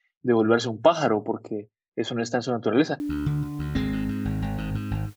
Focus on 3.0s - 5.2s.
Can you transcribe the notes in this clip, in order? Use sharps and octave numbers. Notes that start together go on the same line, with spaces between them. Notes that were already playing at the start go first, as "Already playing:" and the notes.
Already playing: D4
D2
D3
D3
D2
G#1 G#3 C4
G#2
G#2
G#1
G#1
G#2
G#2
G#1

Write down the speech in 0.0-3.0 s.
de volverse un pájaro, porque eso no está en su naturaleza.